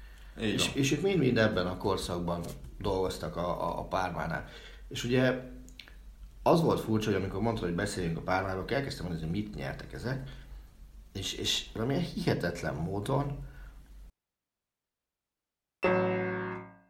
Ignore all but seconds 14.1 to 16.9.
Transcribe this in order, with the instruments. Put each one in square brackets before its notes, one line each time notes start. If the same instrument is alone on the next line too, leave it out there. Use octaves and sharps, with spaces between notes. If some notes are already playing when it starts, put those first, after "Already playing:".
[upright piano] A1 F#3 E7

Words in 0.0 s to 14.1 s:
így És, és itt mind-mind ebben a korszakban dolgoztak a, a, a Pármánál. És ugye az volt furcsa, hogy amikor mondtad, hogy beszéljünk a Pármáról, akkor elkezdtem mondani, hogy mit nyertek ezek, és, és valamilyen hihetetlen módon